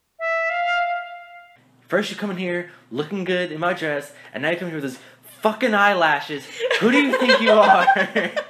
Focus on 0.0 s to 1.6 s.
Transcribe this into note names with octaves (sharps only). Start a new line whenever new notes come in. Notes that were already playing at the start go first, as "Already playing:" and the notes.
E5
F5